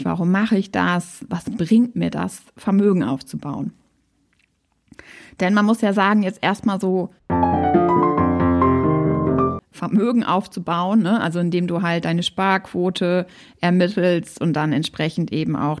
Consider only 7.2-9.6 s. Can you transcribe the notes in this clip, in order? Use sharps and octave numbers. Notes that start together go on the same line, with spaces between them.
F2 A5
G#5
D3 G5
F#5
F3 F5
B5
D3
C6
F2 C6
F2
C3 C6
D#3
F1
C3
D6